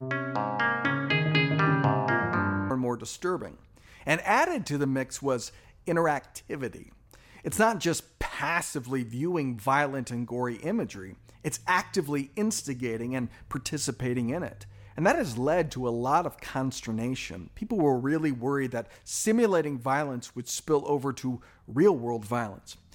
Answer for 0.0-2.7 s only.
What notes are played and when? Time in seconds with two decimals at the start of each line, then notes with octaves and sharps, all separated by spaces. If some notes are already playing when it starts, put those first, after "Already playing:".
Already playing: C3
0.11 C#4
0.35 G#2
0.60 A#3
0.84 C#3 C#4
1.10 D#3 G#4
1.26 D#3
1.34 C#3 G#4
1.51 D#3
1.59 G3
1.67 C#3
1.84 G#2 C3
2.08 A#2 A#3
2.22 F2
2.33 G2 F3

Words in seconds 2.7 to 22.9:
and more disturbing. And added to the mix was interactivity. It's not just passively viewing violent and gory imagery, it's actively instigating and participating in it. And that has led to a lot of consternation. People were really worried that simulating violence would spill over to real world violence.